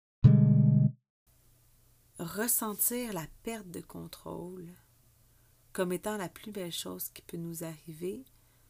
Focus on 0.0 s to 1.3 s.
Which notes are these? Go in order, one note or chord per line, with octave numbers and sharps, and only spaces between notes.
B2 D3 G3 G#3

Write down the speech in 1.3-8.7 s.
ressentir la perte de contrôle comme étant la plus belle chose qui peut nous arriver